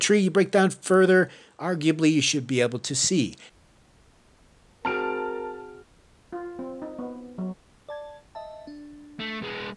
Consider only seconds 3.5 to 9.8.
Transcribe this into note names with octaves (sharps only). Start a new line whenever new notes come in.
C4 F#4 G#4 A#4 A5 F6 D7
F4
C4
D#4
B3
F#3
D5 A5 G#6
D#5 E5 A5
D4
A3
G#3 B3